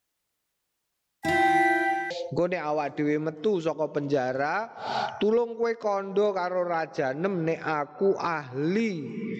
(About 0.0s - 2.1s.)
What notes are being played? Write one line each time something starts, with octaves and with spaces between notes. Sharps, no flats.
E4 F4 G5 B6